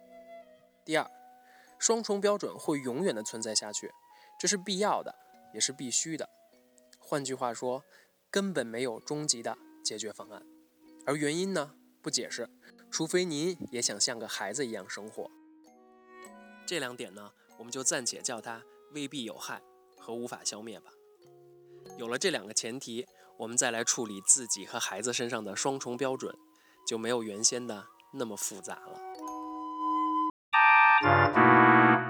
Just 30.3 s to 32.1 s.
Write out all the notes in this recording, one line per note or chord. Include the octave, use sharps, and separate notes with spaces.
G5 A5 A#5 D6 D#6
G2 C#3 F4 A6
B2 A3 A#3 D#4 E4 F#4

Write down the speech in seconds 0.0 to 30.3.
第二，双重标准会永远的存在下去，这是必要的，也是必须的。换句话说，根本没有终极的解决方案。而原因呢？不解释，除非您也想像个孩子一样生活。这两点呢，我们就暂且叫它未必有害和无法消灭吧。有了这两个前提，我们再来处理自己和孩子身上的双重标准，就没有原先的那么复杂了。